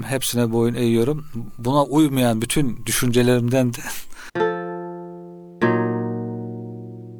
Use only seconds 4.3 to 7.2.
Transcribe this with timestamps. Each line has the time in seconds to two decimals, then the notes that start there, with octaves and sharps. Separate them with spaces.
4.35 F3 A4
5.61 A#2 F#3 D#4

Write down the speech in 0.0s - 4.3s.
Hepsine boyun eğiyorum. Buna uymayan bütün düşüncelerimden de